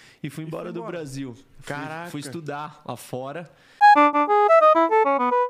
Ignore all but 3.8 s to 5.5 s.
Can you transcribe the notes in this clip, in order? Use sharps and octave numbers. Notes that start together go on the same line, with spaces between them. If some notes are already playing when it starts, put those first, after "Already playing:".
G#5
D4
D4
G#4
E5
D#5
E4
A4
C#4
B3
B4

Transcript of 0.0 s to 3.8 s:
e fui embora do embora. Brasil. Fui- Caraca. Fui estudar lá fora.